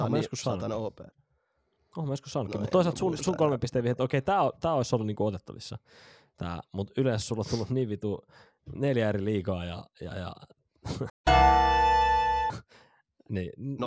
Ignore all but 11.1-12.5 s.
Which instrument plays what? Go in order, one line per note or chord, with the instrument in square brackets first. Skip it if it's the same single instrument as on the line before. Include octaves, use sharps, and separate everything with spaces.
[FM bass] C2 [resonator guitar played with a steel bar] E3 A#3 F#5 [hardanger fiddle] B4 A5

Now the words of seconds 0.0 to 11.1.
saa mä niin saatana OP. Oon mä joskus saanutkin, No mutta toisaalta sun, sun enää. kolme pisteen vihjeet, okei, tää, on- tää olisi ollut niinku otettavissa. Tää, mut yleensä sulla on tullut niin vitu neljä eri liigaa ja, ja, ja